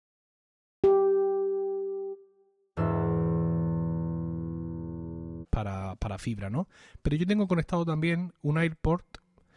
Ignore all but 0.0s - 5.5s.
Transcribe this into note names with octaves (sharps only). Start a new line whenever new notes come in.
G4
E1 E2 G#2 C5 E6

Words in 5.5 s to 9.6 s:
para, para fibra, ¿no? Pero yo tengo conectado también un AirPort